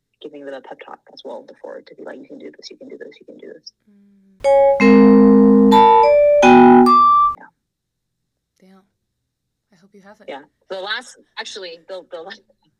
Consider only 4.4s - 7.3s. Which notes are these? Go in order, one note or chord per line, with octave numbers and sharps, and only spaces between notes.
C#5 G#5
G#3 C4 A#4
A#4 A5 B5
D5
B3 F#4 G5 G#5
D6